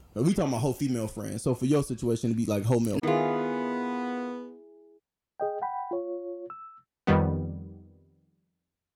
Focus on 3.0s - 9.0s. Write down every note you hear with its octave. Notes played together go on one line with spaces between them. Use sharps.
D#3 B3 E4 F4 G#4
G#4 D#5 G5
F#5 G5 B5
F4 C#5
E6
F2 D#3 G3 B3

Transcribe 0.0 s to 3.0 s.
But we talking about whole female friends. So for your situation, it'd be like whole male.